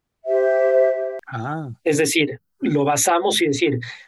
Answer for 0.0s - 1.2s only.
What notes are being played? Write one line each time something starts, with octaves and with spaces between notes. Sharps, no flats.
G4 C5 E5